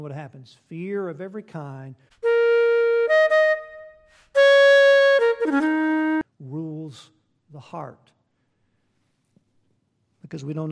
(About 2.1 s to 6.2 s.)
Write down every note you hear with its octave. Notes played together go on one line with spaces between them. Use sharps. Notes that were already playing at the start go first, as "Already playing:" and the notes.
A#4
D#5
D#5
C#5
A#4
A#4
D#4
C#4
D#4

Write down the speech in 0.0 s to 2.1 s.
what happens? Fear of every kind